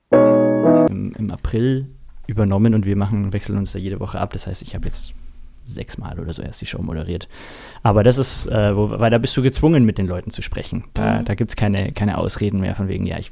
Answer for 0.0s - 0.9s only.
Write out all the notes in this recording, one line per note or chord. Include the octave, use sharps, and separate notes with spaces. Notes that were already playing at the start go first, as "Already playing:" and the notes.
B2 G#3 D#4 C#5
E3 B3 D#4